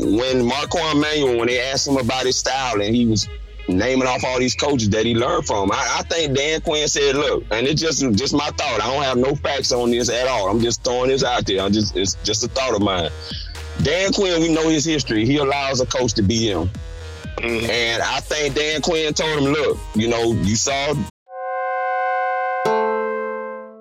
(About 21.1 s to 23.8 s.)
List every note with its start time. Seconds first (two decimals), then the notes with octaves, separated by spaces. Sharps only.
21.29 C5 F#5
22.65 A3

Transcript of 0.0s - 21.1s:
when Marquand Manuel, when they asked him about his style, and he was naming off all these coaches that he learned from, I, I think Dan Quinn said, "Look," and it's just just my thought. I don't have no facts on this at all. I'm just throwing this out there. I'm just it's just a thought of mine. Dan Quinn, we know his history. He allows a coach to be him. And I think Dan Quinn told him, look, you know, you saw,